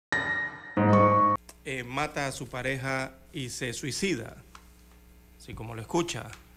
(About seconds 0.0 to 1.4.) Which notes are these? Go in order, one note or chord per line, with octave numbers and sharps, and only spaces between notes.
A#6
G#2
C#6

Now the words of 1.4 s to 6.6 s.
eh, mata a su pareja y se suicida. Así como lo escucha,